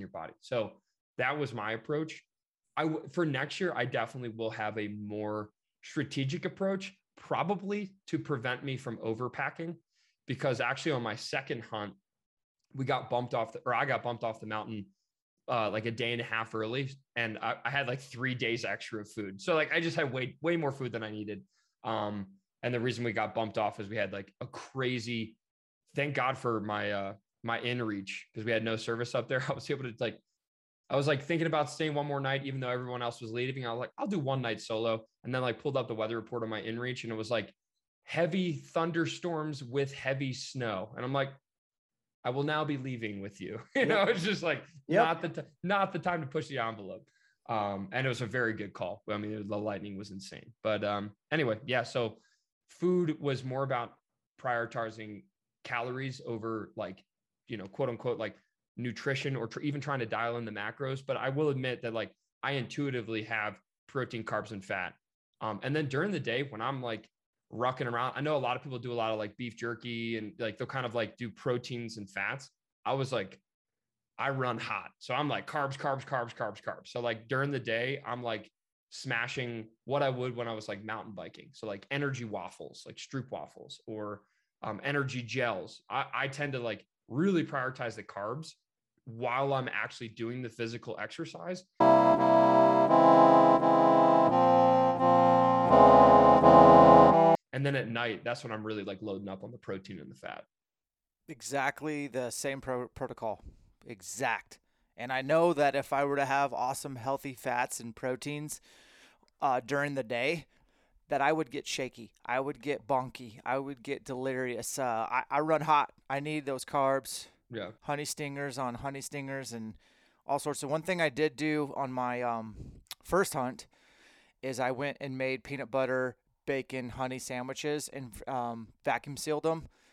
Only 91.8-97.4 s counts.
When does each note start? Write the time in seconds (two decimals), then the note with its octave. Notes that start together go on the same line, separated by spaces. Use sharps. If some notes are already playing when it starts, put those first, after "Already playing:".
Already playing: C3 G3 A#3 E4
92.16 C3 G3 A#3 E4
92.87 C#3 E3 G#3 C4 E4
93.58 C#3 E3 G#3 C4 E4
94.28 A#2 F3 C4
94.98 A#2 F3 C4
95.68 E2 C#3 E3 G#3 C4
96.39 E2 C#3 E3 G#3 C4
97.10 E3 G3